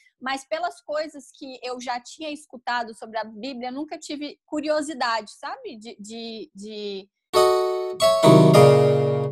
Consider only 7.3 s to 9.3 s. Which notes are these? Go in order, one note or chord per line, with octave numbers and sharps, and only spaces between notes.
F#4 A4 D#5 F#5
C#5 E5 C#6
C2 D#3 F#3 E4 F#5
A#2 C#3 D5 D#5 F5